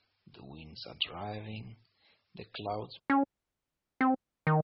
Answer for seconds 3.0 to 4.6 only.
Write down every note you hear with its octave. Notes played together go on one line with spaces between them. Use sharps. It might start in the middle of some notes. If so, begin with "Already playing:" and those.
C#4
C4
D#3